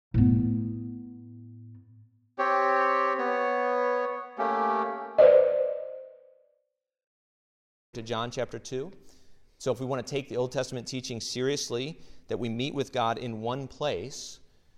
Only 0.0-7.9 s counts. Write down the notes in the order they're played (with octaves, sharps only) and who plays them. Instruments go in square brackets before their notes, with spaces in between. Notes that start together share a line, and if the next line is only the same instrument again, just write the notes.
[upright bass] A2 B3
[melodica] C4 G4 C#5
B3 C#5
A3 A#3 C#4 G4
[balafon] B4 C5 D5 D#5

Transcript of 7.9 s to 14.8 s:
to John chapter 2. So, if we want to take the Old Testament teaching seriously, that we meet with God in one place,